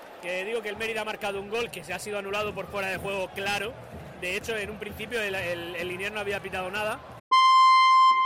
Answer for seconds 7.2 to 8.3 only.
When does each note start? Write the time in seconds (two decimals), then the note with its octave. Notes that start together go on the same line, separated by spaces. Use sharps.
7.32 C6